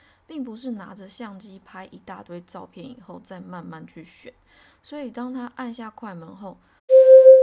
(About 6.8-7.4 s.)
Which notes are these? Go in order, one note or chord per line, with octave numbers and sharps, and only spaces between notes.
C5